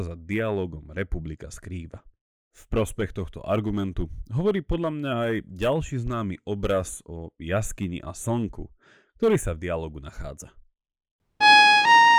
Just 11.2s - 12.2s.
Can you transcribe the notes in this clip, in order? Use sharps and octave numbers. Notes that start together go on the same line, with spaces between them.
G#5
A#5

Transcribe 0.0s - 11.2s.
za dialogom republika skrýva. V prospech tohto argumentu hovorí podľa mňa aj ďalší známy obraz o jaskyni a slnku, ktorý sa v dialogu nachádza.